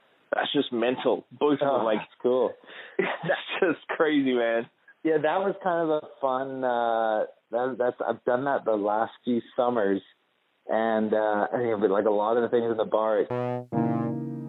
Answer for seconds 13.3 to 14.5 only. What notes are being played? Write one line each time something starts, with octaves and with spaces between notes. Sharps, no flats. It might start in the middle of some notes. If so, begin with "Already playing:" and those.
Already playing: B2
A#2 C#3 E3 A#3 D#4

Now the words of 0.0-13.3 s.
that's just mental. Both of them, like that's cool. that's just crazy, man. Yeah, that was kind of a fun. Uh, that, that's I've done that the last few summers, and uh, I think, but like a lot of the things in the bar, it